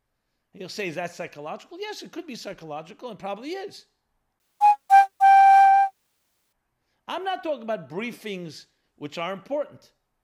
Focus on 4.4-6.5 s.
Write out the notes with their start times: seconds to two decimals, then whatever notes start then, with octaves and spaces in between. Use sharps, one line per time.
4.61 G#5
4.91 G5
5.21 G5